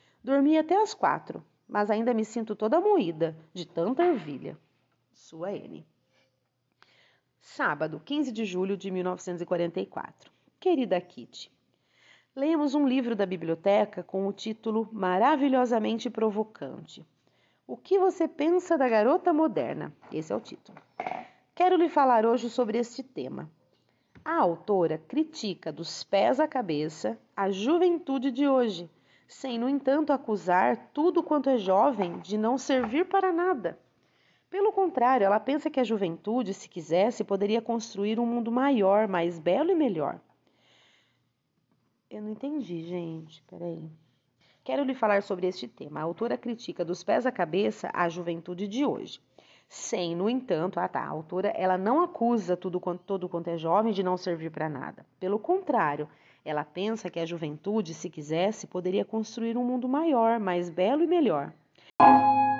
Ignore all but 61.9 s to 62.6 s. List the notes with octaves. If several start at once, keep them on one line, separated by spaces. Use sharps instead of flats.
C4 G#5